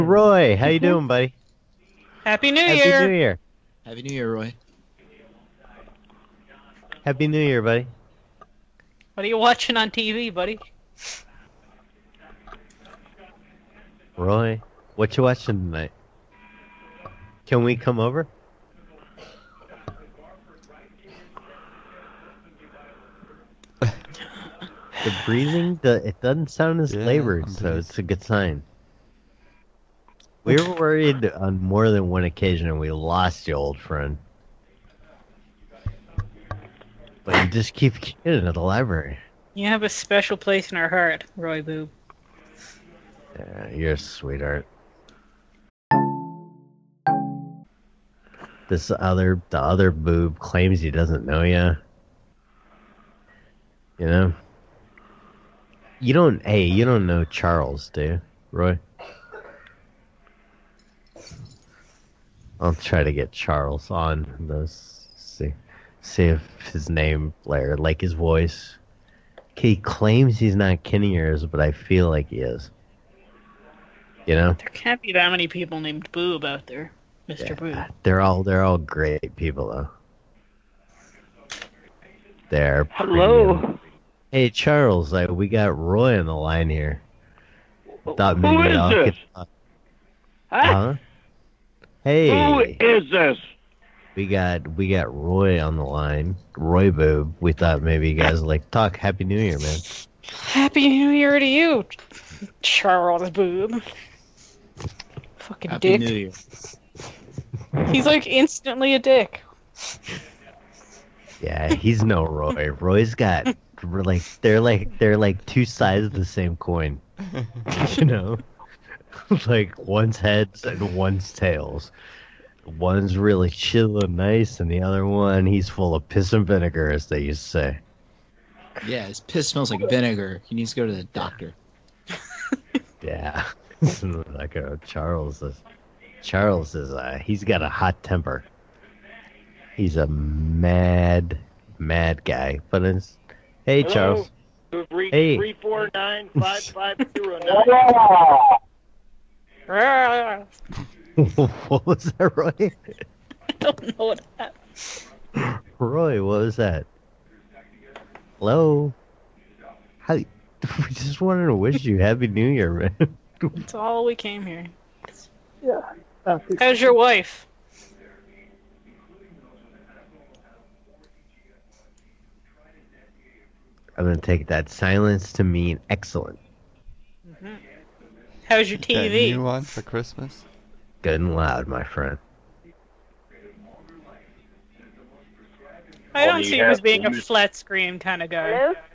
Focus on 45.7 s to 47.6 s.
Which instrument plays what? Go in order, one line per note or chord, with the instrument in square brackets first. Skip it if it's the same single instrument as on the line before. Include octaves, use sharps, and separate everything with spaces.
[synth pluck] C#3 E3 G#3 C#4 F4 [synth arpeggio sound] A5
[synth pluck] C#3 E3 G#3 C#4 [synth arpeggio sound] G5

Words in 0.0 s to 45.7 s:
Roy, how you doing, buddy? Happy New Happy Year. New Year. Happy New Year, Roy. Happy New Year, buddy. What are you watching on TV, buddy? Roy, what you watching tonight? Can we come over? The breathing, the, it doesn't sound as Yeah, labored, I'm so pleased. it's a good sign. We were worried on more than one occasion and we lost you, old friend. But you just keep getting at the library. You have a special place in our heart, Roy Boob. Yeah, you're a sweetheart.